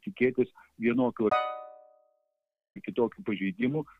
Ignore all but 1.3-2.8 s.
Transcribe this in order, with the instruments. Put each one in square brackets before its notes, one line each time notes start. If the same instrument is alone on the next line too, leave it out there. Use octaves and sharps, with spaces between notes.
[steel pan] D5 D#5 F#5 B5 D#6